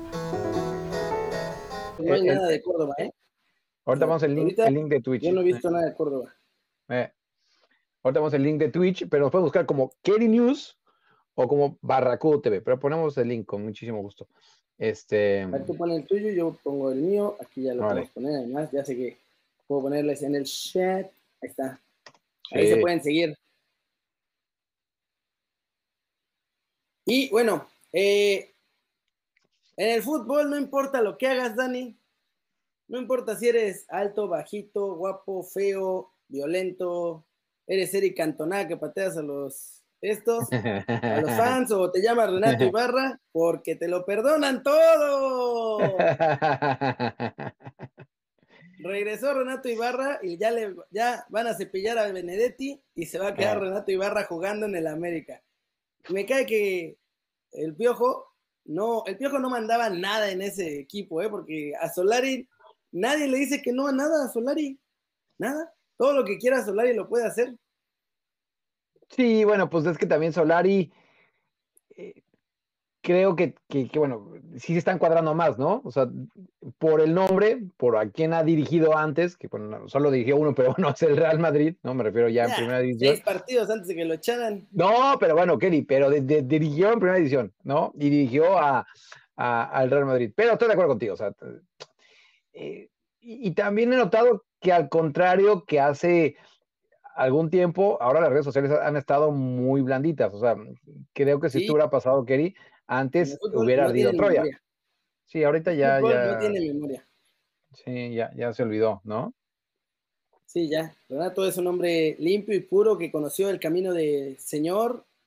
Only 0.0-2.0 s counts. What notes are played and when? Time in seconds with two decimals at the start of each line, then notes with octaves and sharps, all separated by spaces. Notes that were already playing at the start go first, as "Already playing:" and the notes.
Already playing: E4
0.13 E3 A3
0.32 G#2 F#4
0.44 E4
0.53 E3 A3 F#4
0.72 E2
0.91 C#3 E3 G#3 D#4
1.01 G#4
1.11 E2 A4
1.31 C#3 E3 G#3 D#4
1.51 C#3
1.70 G#3 C4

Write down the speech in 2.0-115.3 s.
No, hay nada de Córdoba, ¿eh? Ahorita vamos el link, el link de Twitch. Yo no he visto nada de Córdoba. Eh, ahorita vamos el link de Twitch, pero nos pueden buscar como Kerry News o como Barracudo TV, pero ponemos el link con muchísimo gusto. Este. Ahí tú pones el tuyo, yo pongo el mío, aquí ya lo vale. podemos poner, además, ya sé que Puedo ponerles en el chat. Ahí está. Ahí se pueden seguir. Y bueno, eh, en el fútbol no importa lo que hagas, Dani. No importa si eres alto, bajito, guapo, feo, violento, eres Eric Cantona que pateas a los estos, a los fans, o te llamas Renato Ibarra, porque te lo perdonan todo. Regresó Renato Ibarra y ya, le, ya van a cepillar a Benedetti y se va a quedar ah. Renato Ibarra jugando en el América. Me cae que el Piojo no, el Piojo no mandaba nada en ese equipo, ¿eh? porque a Solari nadie le dice que no a nada a Solari. Nada. Todo lo que quiera Solari lo puede hacer. Sí, bueno, pues es que también Solari eh, creo que, bueno, sí se están cuadrando más, ¿no? O sea, por el nombre, por a quien ha dirigido antes, que bueno, solo dirigió uno, pero bueno, es el Real Madrid, ¿no? Me refiero ya, en primera división. Seis partidos antes de que lo echaran. No, pero bueno, Kelly, pero dirigió en primera división, ¿no? Y dirigió a, al Real Madrid. Pero estoy de acuerdo contigo, o sea, eh, y, también he notado que al contrario que hace algún tiempo, ahora las redes sociales han estado muy blanditas. O sea, creo que si esto hubiera pasado, Kerry, antes hubiera ardido Troya. Sí, ahorita ya, ya. No tiene memoria. Sí, ya, ya se olvidó, ¿no? Sí, ya. Renato es un hombre limpio y puro que conoció el camino de Señor,